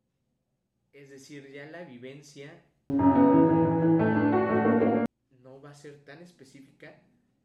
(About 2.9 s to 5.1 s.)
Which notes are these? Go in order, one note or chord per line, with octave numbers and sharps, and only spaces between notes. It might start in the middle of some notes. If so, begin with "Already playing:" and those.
Already playing: C#3
F#2
B3
E3
E3
E3
E3
A3
D4
F#4
A3
A#3
A#3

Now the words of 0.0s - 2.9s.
Es decir, ya la vivencia